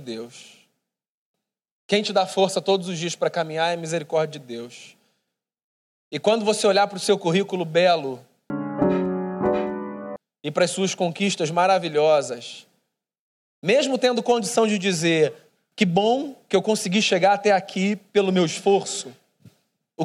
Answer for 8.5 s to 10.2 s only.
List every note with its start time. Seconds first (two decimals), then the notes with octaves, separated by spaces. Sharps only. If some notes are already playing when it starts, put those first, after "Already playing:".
Already playing: D3 G#3 C#4
8.78 F#3 C#4 G#4 D5
9.41 G#3 D4 F#4 B4 D5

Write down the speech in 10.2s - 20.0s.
e para as suas conquistas maravilhosas, mesmo tendo condição de dizer que bom que eu consegui chegar até aqui pelo meu esforço, o